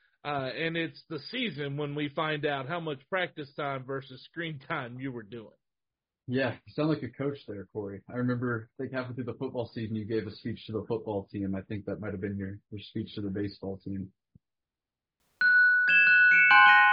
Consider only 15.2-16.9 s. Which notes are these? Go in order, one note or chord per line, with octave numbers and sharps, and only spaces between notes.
F#6
G#6 E7 G7
F#6
C#7 D7 E7
G#5 C6 F#6 G6 D7 F#7
A#6 D#7 G7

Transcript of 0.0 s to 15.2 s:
Uh, and it's the season when we find out how much practice time versus screen time you were doing. Yeah, you sound like a coach there, Corey. I remember, I think halfway through the football season, you gave a speech to the football team. I think that might have been your, your speech to the baseball team.